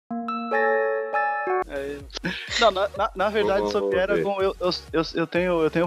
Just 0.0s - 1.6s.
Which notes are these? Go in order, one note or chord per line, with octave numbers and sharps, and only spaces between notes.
A#3
E6
A4 C#5 G#5 A6 A#6
D5 G#5 E6 A6
F#4 F#5